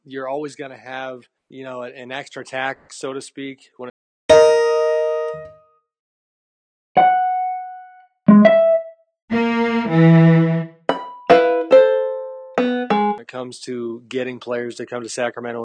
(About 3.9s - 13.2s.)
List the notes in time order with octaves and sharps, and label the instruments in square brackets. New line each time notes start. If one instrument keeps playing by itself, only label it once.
[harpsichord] A#4 [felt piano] D#5
[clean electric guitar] F#5
G#3
E5
[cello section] A#3
E3
[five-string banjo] B5
E4 B4 F5
A4 C5
B3
G#3